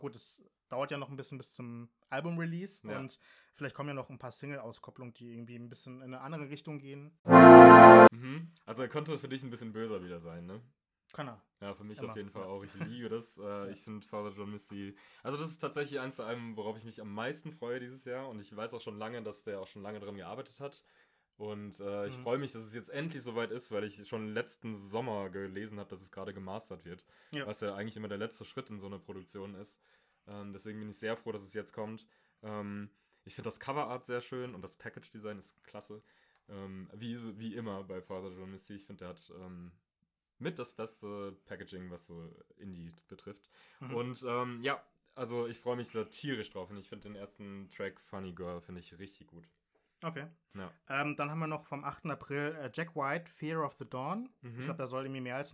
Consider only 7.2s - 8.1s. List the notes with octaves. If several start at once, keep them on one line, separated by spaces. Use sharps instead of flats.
A#2 F3 A3 C4 F4